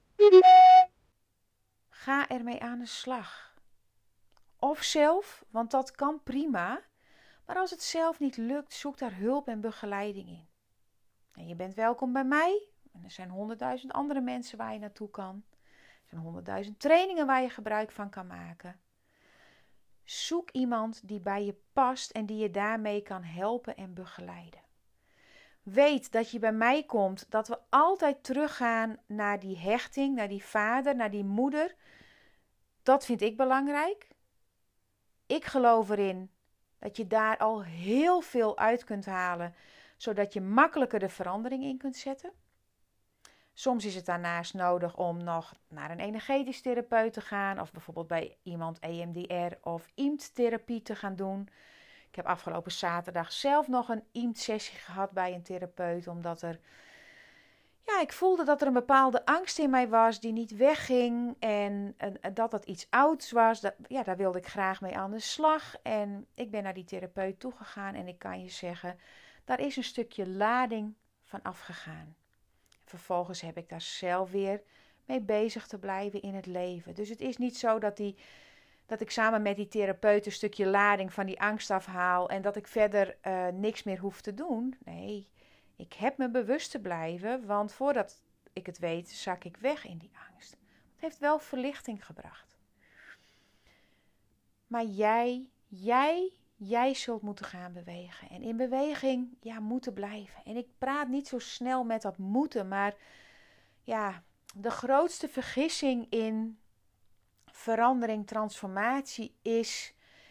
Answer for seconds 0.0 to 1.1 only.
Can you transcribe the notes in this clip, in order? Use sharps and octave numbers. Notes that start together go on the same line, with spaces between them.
G#4
F#4
F#5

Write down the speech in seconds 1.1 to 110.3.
ga ermee aan de slag. Of zelf, want dat kan prima. Maar als het zelf niet lukt, zoek daar hulp en begeleiding in. En je bent welkom bij mij. En er zijn honderdduizend andere mensen waar je naartoe kan. Er zijn honderdduizend trainingen waar je gebruik van kan maken. Zoek iemand die bij je past en die je daarmee kan helpen en begeleiden. Weet dat je bij mij komt, dat we altijd teruggaan naar die hechting, naar die vader, naar die moeder. Dat vind ik belangrijk. Ik geloof erin dat je daar al heel veel uit kunt halen, zodat je makkelijker de verandering in kunt zetten. Soms is het daarnaast nodig om nog naar een energetisch therapeut te gaan, of bijvoorbeeld bij iemand EMDR of IMT-therapie te gaan doen. Ik heb afgelopen zaterdag zelf nog een IMT-sessie gehad bij een therapeut, omdat er. Ja, ik voelde dat er een bepaalde angst in mij was die niet wegging en, en dat dat iets ouds was. Ja, daar wilde ik graag mee aan de slag. En ik ben naar die therapeut toegegaan en ik kan je zeggen, daar is een stukje lading van afgegaan. Vervolgens heb ik daar zelf weer mee bezig te blijven in het leven. Dus het is niet zo dat, die, dat ik samen met die therapeut een stukje lading van die angst afhaal en dat ik verder uh, niks meer hoef te doen. Nee, ik heb me bewust te blijven, want voordat ik het weet, zak ik weg in die angst. Het heeft wel verlichting gebracht. Maar jij, jij Jij zult moeten gaan bewegen. En in beweging, ja, moeten blijven. En ik praat niet zo snel met dat moeten, maar ja, de grootste vergissing in verandering, transformatie is